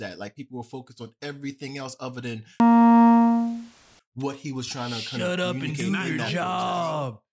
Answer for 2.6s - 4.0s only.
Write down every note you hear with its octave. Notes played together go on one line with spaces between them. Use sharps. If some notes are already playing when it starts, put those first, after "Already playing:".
Already playing: A#3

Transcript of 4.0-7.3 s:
what he was trying to kind Shut of up and do your that job.